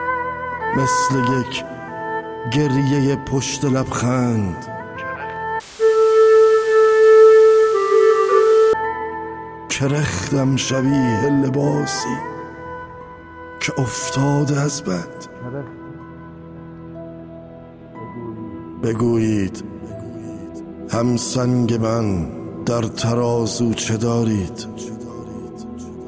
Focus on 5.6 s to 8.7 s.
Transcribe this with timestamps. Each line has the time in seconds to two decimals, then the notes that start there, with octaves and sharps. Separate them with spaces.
5.79 A4
6.62 A4
7.73 G4
7.92 A4
8.11 G4
8.29 B4
8.33 A4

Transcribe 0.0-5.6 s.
مثل یک گریه پشت لبخند.